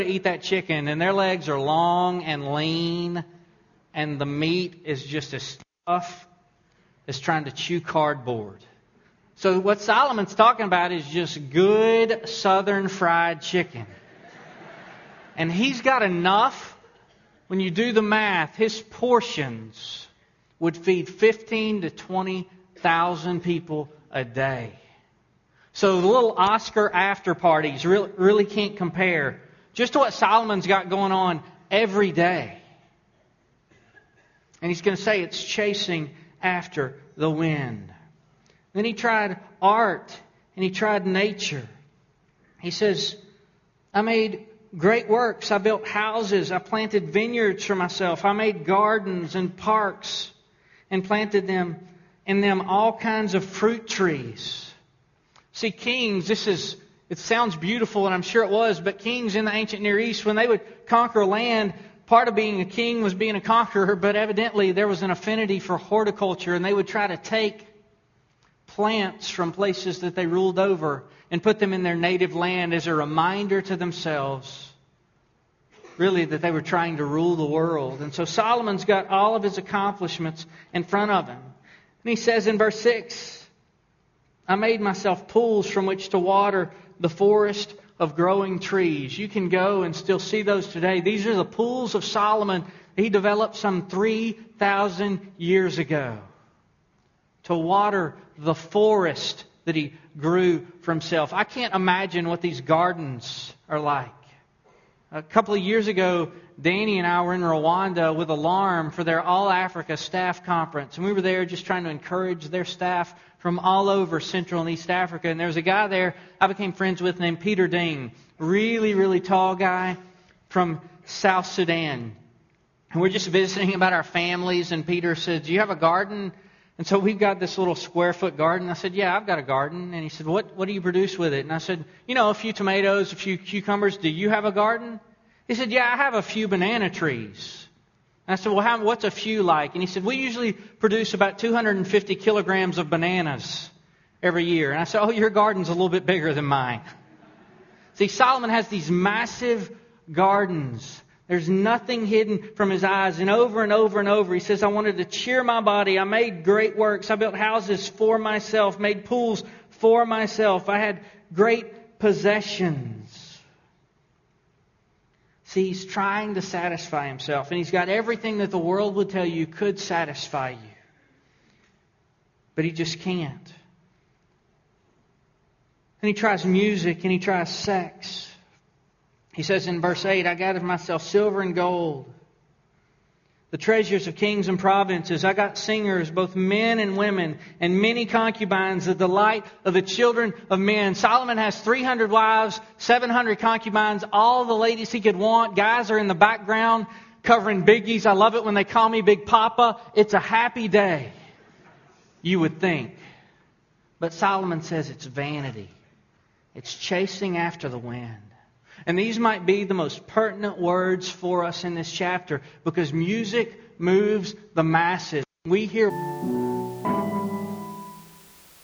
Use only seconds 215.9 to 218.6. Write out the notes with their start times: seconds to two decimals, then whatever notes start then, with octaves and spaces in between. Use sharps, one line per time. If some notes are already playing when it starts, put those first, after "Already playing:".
Already playing: F2 D3 F3 A5
216.22 B2 F#3
216.85 G#2 E3 G3 B5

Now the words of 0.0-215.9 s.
to eat that chicken, and their legs are long and lean, and the meat is just as tough as trying to chew cardboard. So what Solomon's talking about is just good southern fried chicken. And he's got enough, when you do the math, his portions would feed 15 to 20,000 people a day. So the little Oscar after parties really, really can't compare just to what Solomon's got going on every day. And he's going to say it's chasing after the wind. Then he tried art and he tried nature. He says, I made great works. I built houses. I planted vineyards for myself. I made gardens and parks and planted them in them all kinds of fruit trees. See, kings, this is, it sounds beautiful and I'm sure it was, but kings in the ancient Near East, when they would conquer land, part of being a king was being a conqueror, but evidently there was an affinity for horticulture and they would try to take plants from places that they ruled over and put them in their native land as a reminder to themselves, really, that they were trying to rule the world. And so Solomon's got all of his accomplishments in front of him. And he says in verse 6 I made myself pools from which to water the forest of growing trees. You can go and still see those today. These are the pools of Solomon he developed some 3,000 years ago to water the forest that he grew for himself. I can't imagine what these gardens are like. A couple of years ago, Danny and I were in Rwanda with Alarm for their All Africa staff conference. And we were there just trying to encourage their staff from all over Central and East Africa. And there was a guy there I became friends with named Peter Ding. Really, really tall guy from South Sudan. And we're just visiting about our families. And Peter said, Do you have a garden? And so we've got this little square foot garden. I said, Yeah, I've got a garden. And he said, What, what do you produce with it? And I said, You know, a few tomatoes, a few cucumbers. Do you have a garden? He said, Yeah, I have a few banana trees. And I said, Well, how, what's a few like? And he said, We usually produce about 250 kilograms of bananas every year. And I said, Oh, your garden's a little bit bigger than mine. See, Solomon has these massive gardens. There's nothing hidden from his eyes. And over and over and over, he says, I wanted to cheer my body. I made great works. I built houses for myself, made pools for myself. I had great possessions. See, he's trying to satisfy himself, and he's got everything that the world would tell you could satisfy you. But he just can't. And he tries music and he tries sex. He says in verse 8, I gathered myself silver and gold, the treasures of kings and provinces. I got singers, both men and women, and many concubines, the delight of the children of men. Solomon has 300 wives, 700 concubines, all the ladies he could want. Guys are in the background covering Biggie's. I love it when they call me Big Poppa. It's a happy day, you would think. But Solomon says it's vanity. It's chasing after the wind. And these might be the most pertinent words for us in this chapter because music moves the masses. We hear